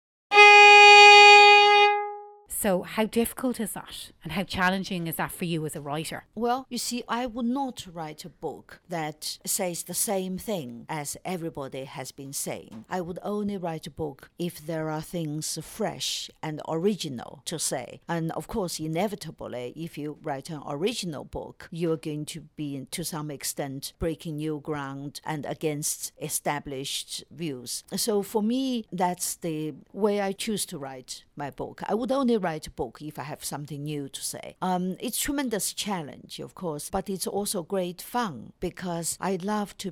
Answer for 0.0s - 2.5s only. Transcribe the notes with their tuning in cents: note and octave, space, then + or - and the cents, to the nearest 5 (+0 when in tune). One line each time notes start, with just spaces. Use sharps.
G#4 -15